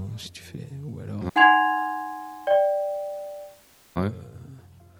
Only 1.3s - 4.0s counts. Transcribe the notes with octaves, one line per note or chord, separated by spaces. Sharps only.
D#4 F#5 G#5 C6 G#6 F7
D5 G5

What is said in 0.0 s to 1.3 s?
si tu fais ou alors Ouais.